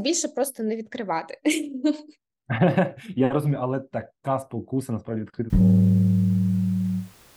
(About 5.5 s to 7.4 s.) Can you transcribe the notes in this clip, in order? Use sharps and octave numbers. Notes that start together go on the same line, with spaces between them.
G#2 F#3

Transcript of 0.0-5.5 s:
більше просто не відкривати. Я розумію, але така спокуса насправді відкрити